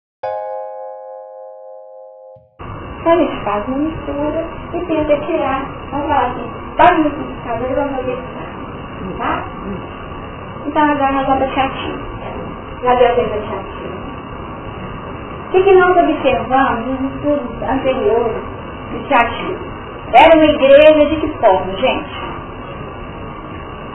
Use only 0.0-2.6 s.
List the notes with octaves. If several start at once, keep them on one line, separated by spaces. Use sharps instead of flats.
C5 D#5 F#5 G#5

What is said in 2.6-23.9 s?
Então a gente faz uma mistura e tenta tirar, vamos falar assim, pode multiplicador e vamos fazer isso. Tá? Então agora nós vamos para teatino. Tempo de teatino. O que, que nós observamos nos estudos anteriores de teatino? Era uma igreja de que forma, gente?